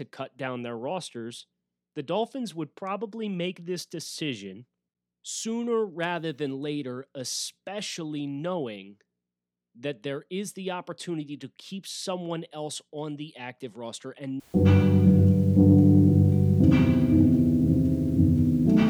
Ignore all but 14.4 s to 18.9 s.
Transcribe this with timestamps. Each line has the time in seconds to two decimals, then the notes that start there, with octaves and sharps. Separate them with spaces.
14.54 G2 D3 F#3
15.05 G2 D3 F#3
15.56 G2 D3 F#3
16.08 G2 D3 F#3
16.60 E2 C3 D#3
17.12 E2 C3 D#3
17.62 E2 C3 D#3
18.14 E2 C3 D#3
18.65 D#3 F#3 A3